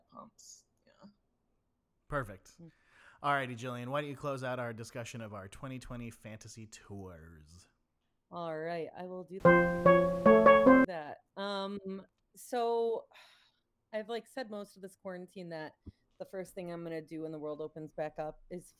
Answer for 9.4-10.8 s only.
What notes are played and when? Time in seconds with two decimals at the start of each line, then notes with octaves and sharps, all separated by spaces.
9.45 F3 C5
9.86 F3 C#5
10.26 A3 C#5
10.46 C#5
10.66 C4 C5